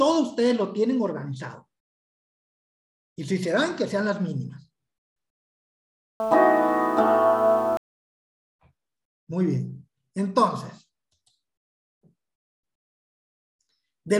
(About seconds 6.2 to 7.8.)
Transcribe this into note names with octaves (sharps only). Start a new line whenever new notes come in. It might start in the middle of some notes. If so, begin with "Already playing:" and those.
Already playing: A3
E3 B3 D#4 F#4
A2 E3 A3